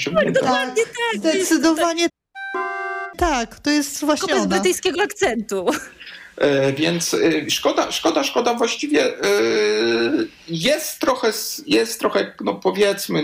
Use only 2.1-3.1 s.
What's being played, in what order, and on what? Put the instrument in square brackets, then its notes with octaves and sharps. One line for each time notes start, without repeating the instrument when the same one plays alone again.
[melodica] G5
[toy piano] F#4 [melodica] G4 F5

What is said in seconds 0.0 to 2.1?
ściągnięta? Tak, dokładnie tak. Zdecydowanie